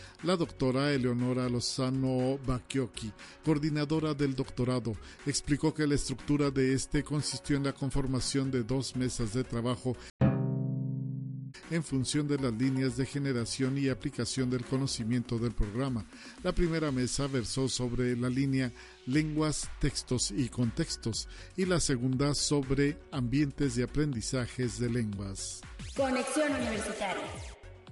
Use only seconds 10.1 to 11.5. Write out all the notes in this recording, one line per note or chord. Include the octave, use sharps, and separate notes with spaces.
C3 D#3 F#3 G3